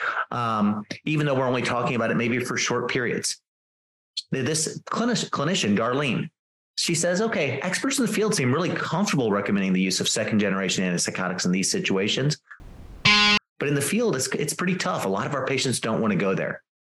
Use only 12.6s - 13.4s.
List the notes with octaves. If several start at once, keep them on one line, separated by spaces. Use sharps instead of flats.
G#3